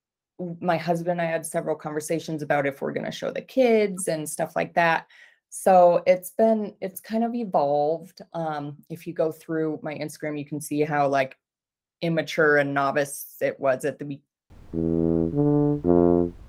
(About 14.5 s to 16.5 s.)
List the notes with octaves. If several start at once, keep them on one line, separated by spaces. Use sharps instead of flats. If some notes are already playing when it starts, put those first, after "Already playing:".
E2
D3
F2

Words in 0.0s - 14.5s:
my husband, and I had several conversations about if we're going to show the kids and stuff like that. So it's been, it's kind of evolved. Um, if you go through my Instagram, you can see how like immature and novice it was at the